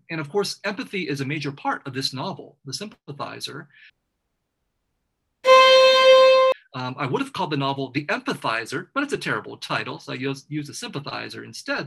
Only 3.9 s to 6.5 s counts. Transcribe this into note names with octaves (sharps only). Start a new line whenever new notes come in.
C5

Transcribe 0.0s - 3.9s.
And of course, empathy is a major part of this novel, The Sympathizer.